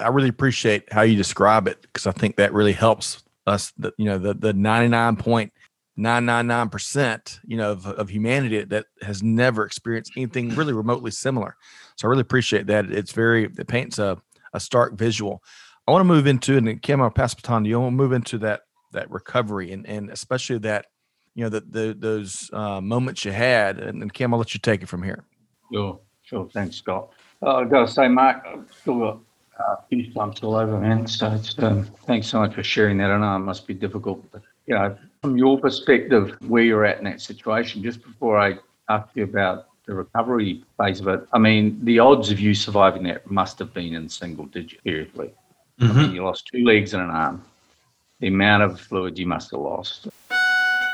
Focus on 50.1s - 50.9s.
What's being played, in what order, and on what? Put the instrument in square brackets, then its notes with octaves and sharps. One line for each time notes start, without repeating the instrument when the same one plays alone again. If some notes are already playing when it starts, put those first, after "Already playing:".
[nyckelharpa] F#5